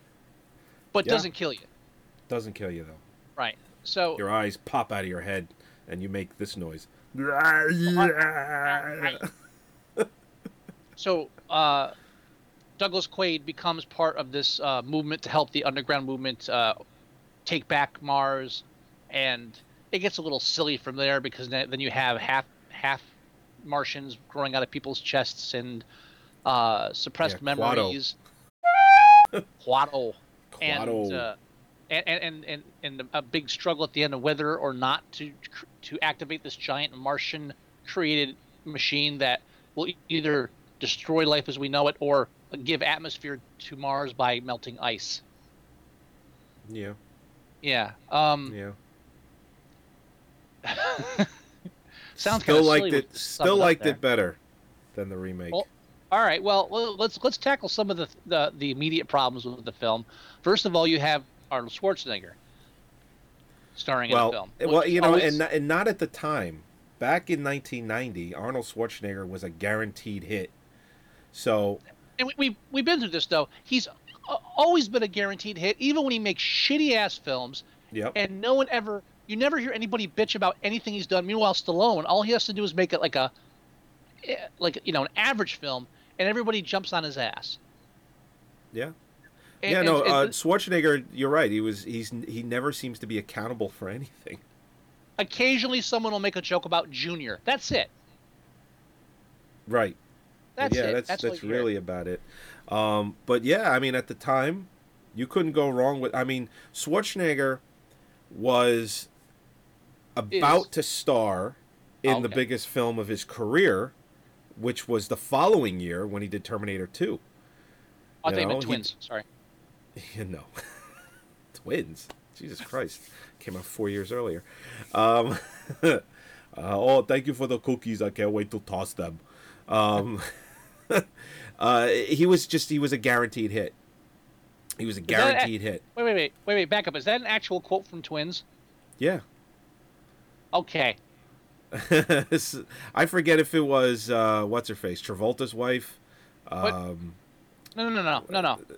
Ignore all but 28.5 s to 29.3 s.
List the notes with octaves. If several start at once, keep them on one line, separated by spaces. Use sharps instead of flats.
F5
G5
G#5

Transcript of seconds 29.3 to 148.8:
Quato. And, uh, and, and, and, and a big struggle at the end of whether or not to to activate this giant Martian created machine that will either destroy life as we know it or give atmosphere to Mars by melting ice. Yeah. Yeah. Um, Yeah. sounds still liked it. when you sum Still liked it better than the remake. Well, all right. Well, let's let's tackle some of the, the the immediate problems with the film. First of all, you have Arnold Schwarzenegger starring in well, the film. Eh, well, you know, Always- and not- and not at the time. Back in 1990, Arnold Schwarzenegger was a guaranteed hit. So and we, we we've been through this though. He's always been a guaranteed hit, even when he makes shitty ass films. Yep. And no one ever, you never hear anybody bitch about anything he's done. Meanwhile, Stallone, all he has to do is make it like a, eh, like you know, an average film, and everybody jumps on his ass. yeah. And- yeah, and- no, and- uh, Schwarzenegger. You're right. He was. He's. He never seems to be accountable for anything. occasionally someone will make a joke about Junior. That's it. Right. That's yeah, it. that's That's that's, you hear. really about it. Um, but yeah, I mean, at the time, you couldn't go wrong with. I mean, Schwarzenegger was about to star in the biggest film of his career, which was the following year when he did Terminator Two. I You think know, meant he- twins. Sorry. You know, twins. Jesus Christ, came out four years earlier. Um, uh, oh, thank you for the cookies. I can't wait to toss them. Um, uh, he was just he was a guaranteed hit. He was a that a- guaranteed hit. Wait, wait, wait, wait, wait. Back up. Is that an actual quote from Twins? Yeah. Okay. I forget if it was uh, what's her face, Travolta's wife, um, No, no, no, no, no, no.